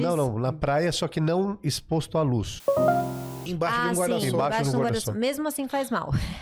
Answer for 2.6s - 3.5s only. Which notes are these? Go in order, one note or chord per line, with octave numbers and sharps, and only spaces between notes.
C#5
C2 C3 F3 C4 D#5
F5